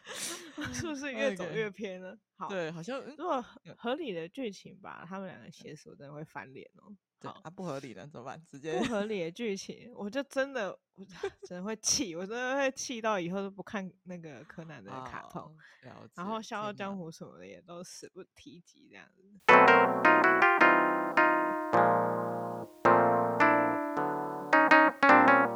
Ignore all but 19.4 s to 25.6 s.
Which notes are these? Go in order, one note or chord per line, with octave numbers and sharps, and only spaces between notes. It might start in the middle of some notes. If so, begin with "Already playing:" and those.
B2 F#3 A3 C4 A4 B4
A#4 C5
D#4 F4
E4 F#4
F4 G4
E3 G3 C4 D#4 F4
D#4 F4
A#2 F3 G#3
A#2 F3 A3 C4
D4 E4
D3 F#3 B3
C#4 D#4
C#4 D#4
C#4
A#2 G3 C4 D4
C#4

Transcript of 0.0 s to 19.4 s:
是不是 越走越偏了？好，对，好像如果合理的剧情吧，他们两个携手真的会翻脸哦。对啊，不合理的怎么办？直接不合理的剧情，我就真的，我真的会气，我真的会气到以后都不看那个柯南的卡通，哦、然后《笑傲江湖》什么的也都死不提及这样子。